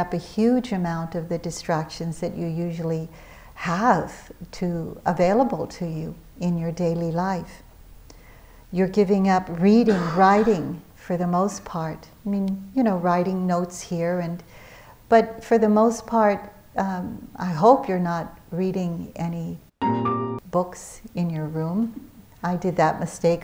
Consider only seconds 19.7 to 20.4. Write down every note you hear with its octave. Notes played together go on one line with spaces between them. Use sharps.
A#2 G3 C4 A#5
D6